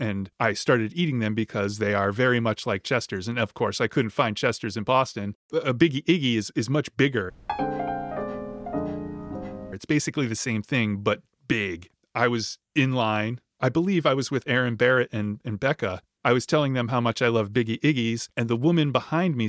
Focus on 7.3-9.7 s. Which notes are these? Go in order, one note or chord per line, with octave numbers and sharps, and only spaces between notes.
G#5
D3 G#3 C4 G5
F5
G5
D#5
B2 G#3 C4 D5
F5
F2 D3 G#3 D4 D#5
G#2 G3 C4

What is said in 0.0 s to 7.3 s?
And I started eating them because they are very much like Chester's. And of course, I couldn't find Chester's in Boston. A Biggie Iggy is, is much bigger.